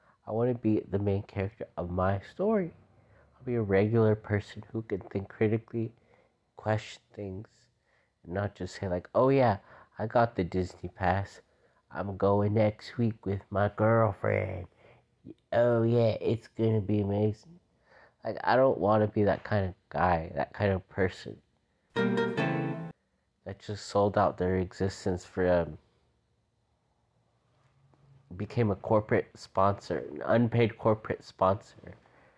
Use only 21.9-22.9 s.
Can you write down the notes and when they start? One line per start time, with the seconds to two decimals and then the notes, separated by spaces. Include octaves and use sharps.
21.96 B2 G3 A#3 A#4
22.17 A#4
22.37 C#3 E3 A3 C4 A4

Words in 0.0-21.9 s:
I want to be the main character of my story. I'll be a regular person who can think critically, question things, and not just say, like, oh yeah, I got the Disney Pass. I'm going next week with my girlfriend. Oh yeah, it's gonna be amazing. Like I don't want to be that kind of guy, that kind of person